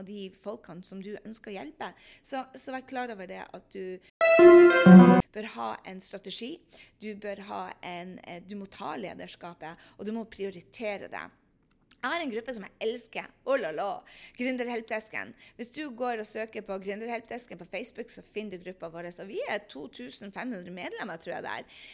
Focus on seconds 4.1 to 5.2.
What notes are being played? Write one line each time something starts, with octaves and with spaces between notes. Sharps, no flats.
E5
F4
C5
F#3
B3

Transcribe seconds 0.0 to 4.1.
og de folkene som du ønsker å hjelpe, så, så vær klar over det at du